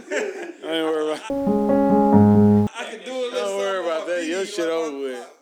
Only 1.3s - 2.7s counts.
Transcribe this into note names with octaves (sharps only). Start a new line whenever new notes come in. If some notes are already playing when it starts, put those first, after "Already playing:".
Already playing: C#4
G#3
C#4
G#3
G#2
G#3